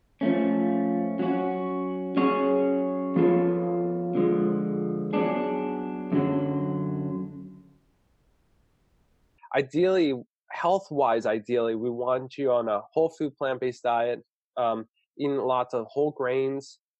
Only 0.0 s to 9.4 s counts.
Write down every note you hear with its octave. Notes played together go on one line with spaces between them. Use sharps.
F3 A3 C#4
F#3 C#4 F#4
F#3 C#4 G#4 C#5
F3 B3 F4 A4 C#5
D3 F3 G#3
F#3 B3 D4 G#4
F#2 D3 F#3